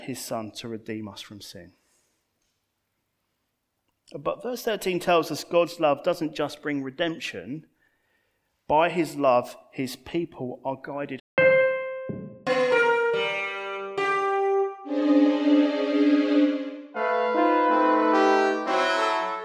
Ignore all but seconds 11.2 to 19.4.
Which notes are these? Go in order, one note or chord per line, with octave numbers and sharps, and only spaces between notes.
C5
B3
A#4
G3
G4
C#4 D4 G#4 C5 D5 D#5
A3 B4 F5
D#4 F4 C5
A3 C4
G4
F#3 C4 E4
A4